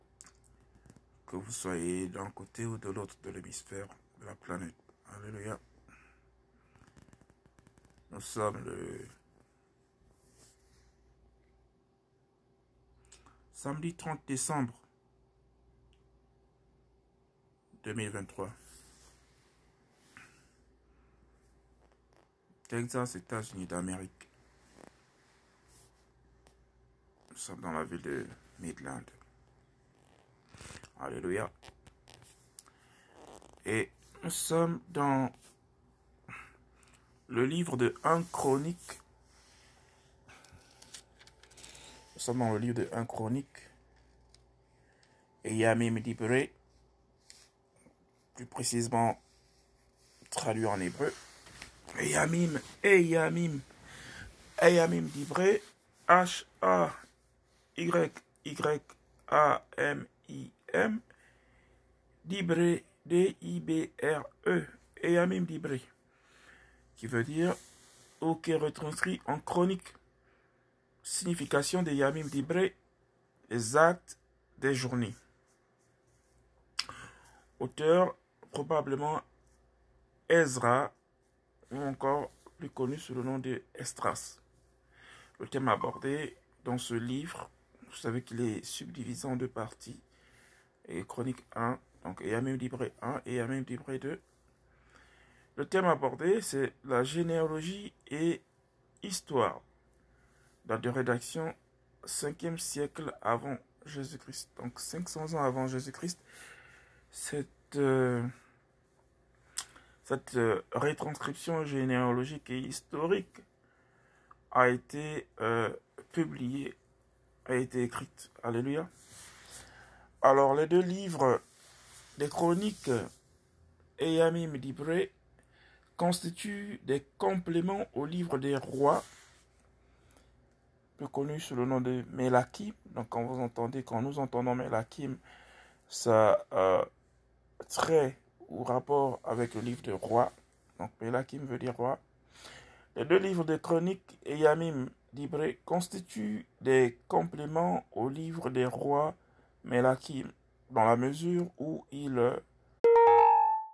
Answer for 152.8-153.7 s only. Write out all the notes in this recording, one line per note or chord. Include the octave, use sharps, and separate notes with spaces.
A#4
A#5
G#5
A5